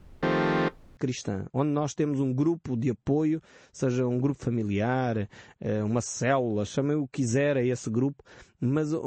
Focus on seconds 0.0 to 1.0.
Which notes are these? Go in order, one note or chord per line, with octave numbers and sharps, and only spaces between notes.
D#3 F3 A3 C4 G4